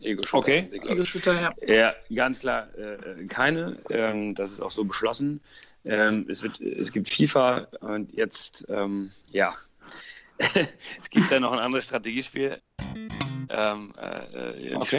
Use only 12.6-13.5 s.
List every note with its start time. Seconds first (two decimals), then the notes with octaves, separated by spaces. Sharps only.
12.78 F#1 C2
12.95 A3
13.09 A1 G2
13.25 C3 D#3 C4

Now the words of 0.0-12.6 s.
Ego-Shooter. Okay. Ego-Shooter, ja. Ja, ganz klar äh, keine. Ähm, das ist auch so beschlossen. Ähm, es, wird, es gibt FIFA und jetzt, ähm, ja, es gibt da noch ein anderes Strategiespiel.